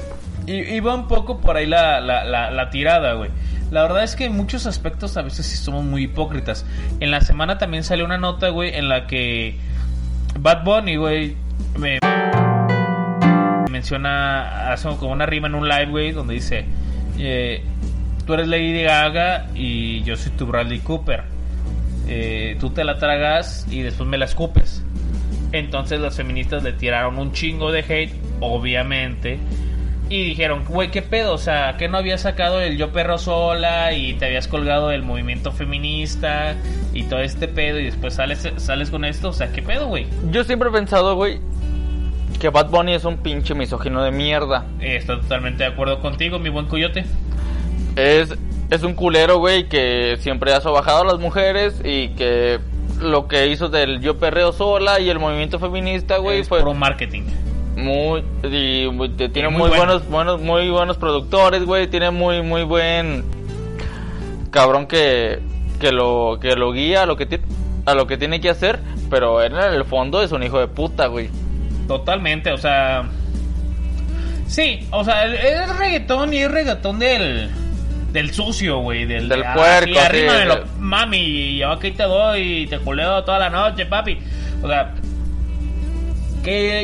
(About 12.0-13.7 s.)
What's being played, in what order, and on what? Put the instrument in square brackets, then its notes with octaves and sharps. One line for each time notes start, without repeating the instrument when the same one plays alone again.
[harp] F#3 G3 G4 A4 A#4 D5
A#2 F3
B4
F3 G3 D4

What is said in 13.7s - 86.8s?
menciona, hace como una rima en un live, güey, donde dice, eh, tú eres Lady Gaga y yo soy tu Bradley Cooper. Eh, tú te la tragas y después me la escupes. Entonces las feministas le tiraron un chingo de hate, obviamente. Y dijeron, güey, ¿qué pedo? O sea, que no habías sacado el yo perro sola y te habías colgado del movimiento feminista y todo este pedo y después sales, sales con esto? O sea, ¿qué pedo, güey? Yo siempre he pensado, güey, que Bad Bunny es un pinche misógino de mierda. Eh, estoy totalmente de acuerdo contigo, mi buen coyote. es, es un culero, güey, que siempre ha sobajado a las mujeres y que lo que hizo del Yo Perreo Sola y el movimiento feminista, güey, fue pro marketing. muy y muy- tiene muy muy, bueno. buenos buenos muy buenos productores güey tiene muy muy buen cabrón que que lo que lo guía a lo que a lo que tiene que hacer pero él en el fondo es un hijo de puta güey Totalmente, o sea. Sí, o sea, el- es reggaetón y es reggaetón del. Del sucio, güey. Del, Del de, ah, puerco, sí, sí, arrímamelo, del- mami. Y yo aquí te doy y te culeo toda la noche, papi. O sea. Que,